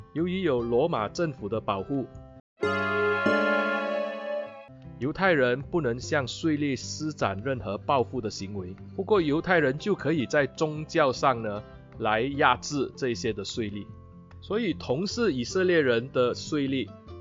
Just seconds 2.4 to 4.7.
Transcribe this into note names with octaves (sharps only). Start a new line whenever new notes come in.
G2 F4 G#4 C#5 E5 G#5
G#3 A3 D4 D5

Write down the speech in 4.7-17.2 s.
犹太人不能向税吏施展任何报复的行为，不过犹太人就可以在宗教上呢来压制这些的税吏。所以同是以色列人的税吏，